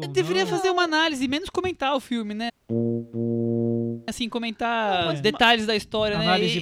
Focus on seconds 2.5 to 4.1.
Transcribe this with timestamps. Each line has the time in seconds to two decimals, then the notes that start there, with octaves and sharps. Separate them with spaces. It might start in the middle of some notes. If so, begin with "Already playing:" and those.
2.69 A#2
3.14 A#2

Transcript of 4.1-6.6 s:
Assim, comentar mas- detalhes da história, análise né?